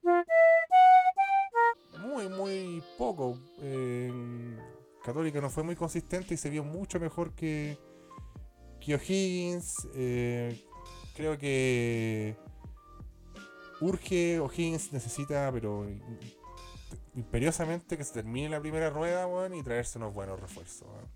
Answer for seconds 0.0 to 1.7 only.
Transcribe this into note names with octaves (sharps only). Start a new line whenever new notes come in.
F4
E5
F#5
G5
A#4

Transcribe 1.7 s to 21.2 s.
muy, muy poco. Católica no fue muy consistente y se vio mucho mejor que, que O'Higgins. Eh, creo que urge O'Higgins necesita, pero imperiosamente que se termine la primera rueda, y traerse unos buenos refuerzos.